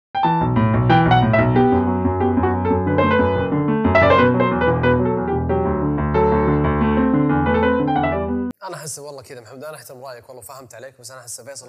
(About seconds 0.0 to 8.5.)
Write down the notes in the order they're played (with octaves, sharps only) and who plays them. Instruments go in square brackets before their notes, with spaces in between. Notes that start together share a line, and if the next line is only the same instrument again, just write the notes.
[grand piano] G5
E3 A5
B1
A2
B1
E3 G5
B1
F#5
A2
E5
B1
B3 G4
F#2
F#3
F#2
B3 G4
F#2
F#4
F#3
A4
F#2
D3 B4
A3 C5
B4
F#2
F#1
D3
A3
F#2
E5
F#1 D5
C5
B2 B4
F#3
C5
E2
B4
E1
B2 B4
F#3
A4
E2
G4
E1
F#3 G4
D2
D3
D2
F#3 A4
D2
D3
D2
A3
C4
D3
E2
A3 B4
A4
C4 B4
D3
G5
E2 F#5
E5
G3 D5
B3